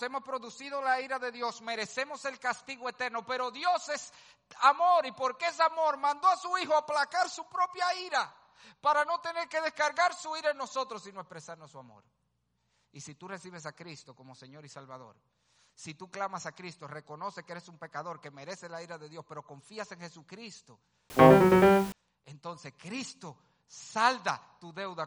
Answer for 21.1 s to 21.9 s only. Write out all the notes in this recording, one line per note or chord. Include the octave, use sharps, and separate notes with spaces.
C3 D#3
G3
F#3
F#3
G3